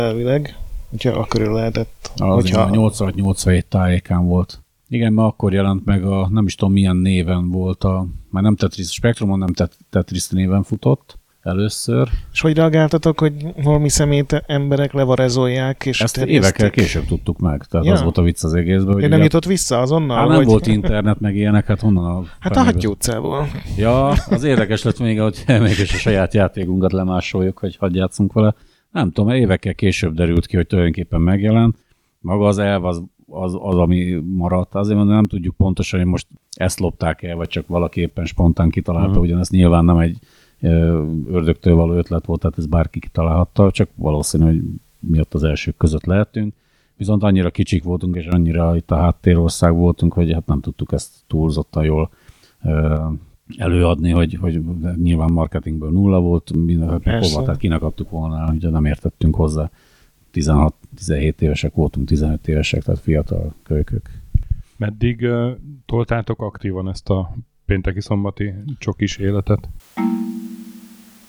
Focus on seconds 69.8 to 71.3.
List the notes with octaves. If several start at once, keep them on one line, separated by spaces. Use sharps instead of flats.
G3 A3 A#3 E4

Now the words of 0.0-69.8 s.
elvileg. Úgyhogy akkor lehetett. Az hogyha... 86-87 tájékán volt. Igen, mert akkor jelent meg a, nem is tudom milyen néven volt a, már nem Tetris, Spectrumon nem Tetris néven futott először. És hogy reagáltatok, hogy holmi szemét emberek levarezolják? És Ezt terjesztik? évekkel később tudtuk meg, tehát ja. az volt a vicc az egészben. Hogy nem jutott vissza azonnal? Hát nem vagy? volt internet, meg ilyenek, hát honnan a... Hát a Hattyú utcából. Ja, az érdekes lett még, hogy mégis a saját játékunkat lemásoljuk, hogy hadd játszunk vele. Nem tudom, évekkel később derült ki, hogy tulajdonképpen megjelent. Maga az elv az, az, az, ami maradt. Azért mondom, nem tudjuk pontosan, hogy most ezt lopták el, vagy csak valaki éppen spontán kitalálta, uh-huh. ugyanezt nyilván nem egy ördögtől való ötlet volt, tehát ez bárki kitalálhatta, csak valószínű, hogy miatt az elsők között lehetünk. Viszont annyira kicsik voltunk, és annyira itt a háttérország voltunk, hogy hát nem tudtuk ezt túlzottan jól előadni, hogy, hogy nyilván marketingből nulla volt, minden hova, tehát kinek adtuk volna, ugye nem értettünk hozzá. 16-17 évesek voltunk, 15 évesek, tehát fiatal kölykök. Meddig uh, toltátok aktívan ezt a pénteki szombati csokis életet?